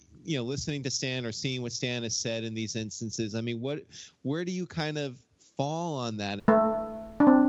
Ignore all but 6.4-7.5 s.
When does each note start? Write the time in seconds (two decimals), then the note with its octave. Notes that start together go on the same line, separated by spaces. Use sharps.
6.48 A3
7.20 D4
7.27 C4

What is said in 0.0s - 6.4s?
you know, listening to Stan or seeing what Stan has said in these instances, I mean, what, where do you kind of fall on that?